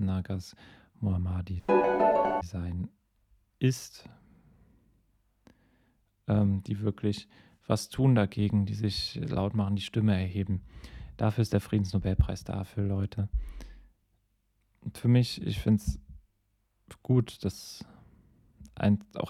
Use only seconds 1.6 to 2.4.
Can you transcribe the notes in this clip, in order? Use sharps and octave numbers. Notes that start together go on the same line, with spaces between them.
D4 F#4 B4 G#5
F#5
D4 A4 E5
C#5
F#5